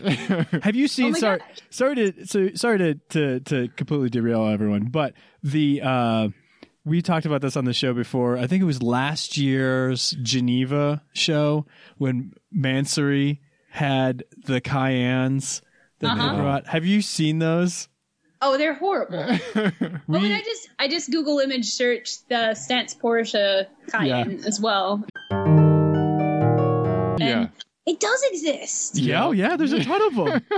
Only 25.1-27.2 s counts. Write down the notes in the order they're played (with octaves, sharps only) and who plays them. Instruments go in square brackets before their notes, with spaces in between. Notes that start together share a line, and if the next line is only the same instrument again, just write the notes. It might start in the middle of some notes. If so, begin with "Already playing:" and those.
[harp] G6
G2
D#3
A4
F#5
D5
A#2
C#5
F#2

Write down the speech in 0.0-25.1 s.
Have you oh seen Oh sorry gosh. sorry to so sorry to, to to completely derail everyone, but the uh we talked about this on the show before. I think it was last year's Geneva show when Mansory had the Cayennes that Uh-huh. they brought. Have you seen those? Oh, they're horrible. and I just I just Google image search the Stance Porsche Cayenne as well, and